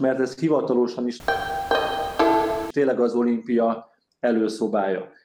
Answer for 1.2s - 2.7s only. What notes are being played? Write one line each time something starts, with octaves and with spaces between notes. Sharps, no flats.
G5
D#5 G5
E4 A4